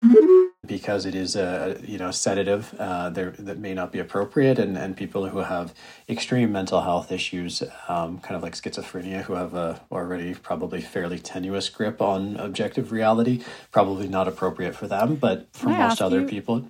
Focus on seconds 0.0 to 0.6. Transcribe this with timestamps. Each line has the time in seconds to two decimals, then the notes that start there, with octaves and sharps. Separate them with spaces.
0.02 A#3
0.09 B3
0.15 A4
0.21 D#4
0.27 F#4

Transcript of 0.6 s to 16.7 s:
because it is a you know sedative uh, there that may not be appropriate, and, and people who have extreme mental health issues, um, kind of like schizophrenia, who have a already probably fairly tenuous grip on objective reality, probably not appropriate for them. But for most other people,